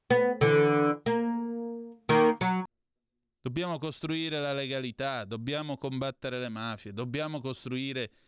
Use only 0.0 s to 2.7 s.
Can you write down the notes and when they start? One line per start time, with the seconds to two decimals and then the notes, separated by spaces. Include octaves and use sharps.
0.10 B3
0.41 D3 E3
1.06 A#3
2.09 D#3 A#3 A#4
2.41 F#3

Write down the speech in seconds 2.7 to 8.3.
Dobbiamo costruire la legalità, dobbiamo combattere le mafie, dobbiamo costruire